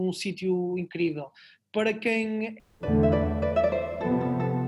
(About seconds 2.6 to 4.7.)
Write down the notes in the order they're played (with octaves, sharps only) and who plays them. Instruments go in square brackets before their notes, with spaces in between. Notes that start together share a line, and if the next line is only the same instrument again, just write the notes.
[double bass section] E2 D3 A3 [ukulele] B4 D5
[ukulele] E5
B4 D5
B4 D5
E5
D5
C5
[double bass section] C3 F3 B3 [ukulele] A4
[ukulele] A4
A4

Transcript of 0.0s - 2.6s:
um sítio incrível. Para quem